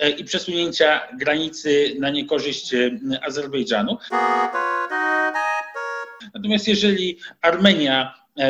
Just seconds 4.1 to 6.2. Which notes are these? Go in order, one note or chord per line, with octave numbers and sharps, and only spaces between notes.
A#3 B3 F#4 G#4
F4 B4 C#5
D#4 F#4 D#5
D#5 G#5 A#5
A#4 C#5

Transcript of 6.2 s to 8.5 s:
Natomiast jeżeli Armenia